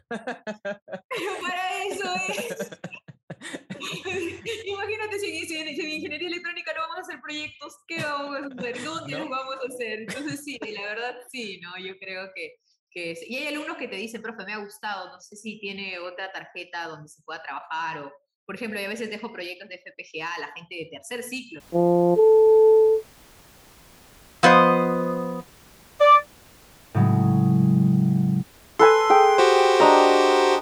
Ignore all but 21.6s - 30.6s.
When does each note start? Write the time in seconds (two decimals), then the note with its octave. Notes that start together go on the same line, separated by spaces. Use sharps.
21.74 F3
22.16 A4
24.43 F3 B3 C5 D#5
26.00 D5
26.94 A2 C#3 F#3 G#3
28.79 A4 B4 G#5 C6
29.10 G#4 G5
29.38 F#4 G4 C5
29.80 D4 D#5 A#5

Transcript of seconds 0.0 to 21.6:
Pero para eso es. Imagínate si, si, en ingeniería electrónica no vamos a hacer proyectos, ¿qué vamos a hacer? ¿Dónde los vamos a hacer? Entonces sí, la verdad sí, ¿no? Yo creo que, que y hay alumnos que te dicen, profe, me ha gustado, no sé si tiene otra tarjeta donde se pueda trabajar o, por ejemplo, yo a veces dejo proyectos de FPGA a la gente de tercer ciclo